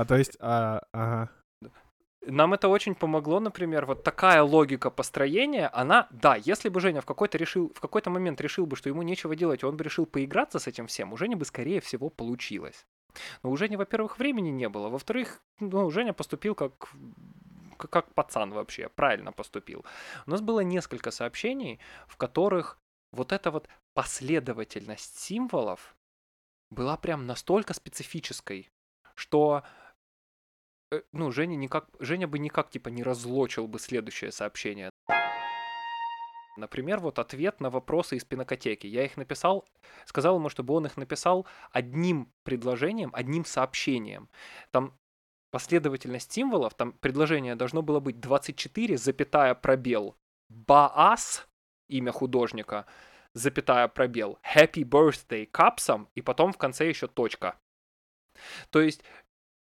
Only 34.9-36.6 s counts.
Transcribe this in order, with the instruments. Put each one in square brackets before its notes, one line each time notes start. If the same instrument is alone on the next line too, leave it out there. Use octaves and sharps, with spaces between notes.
[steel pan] F5 G#5 [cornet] A#5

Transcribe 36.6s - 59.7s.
Например, вот ответ на вопросы из пинокотеки. Я их написал, сказал ему, чтобы он их написал одним предложением, одним сообщением. Там последовательность символов, там предложение должно было быть 24, запятая пробел. Баас, имя художника, запятая пробел. Happy birthday капсом, и потом в конце еще точка. То есть